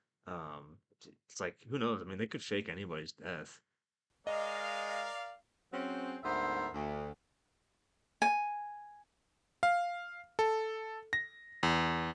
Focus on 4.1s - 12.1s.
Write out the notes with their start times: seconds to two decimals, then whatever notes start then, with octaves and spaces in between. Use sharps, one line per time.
4.27 G#3 A#4 D5 D#5 F5
5.73 F#3 C4 C#4 G#4 C5
6.23 D2 G#2 B3 A#4 C5 E5
6.74 D2
8.22 G#5
9.63 F5
10.39 A4
11.13 A#6
11.63 E2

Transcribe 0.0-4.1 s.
Um, it's like who knows? I mean, they could fake anybody's death.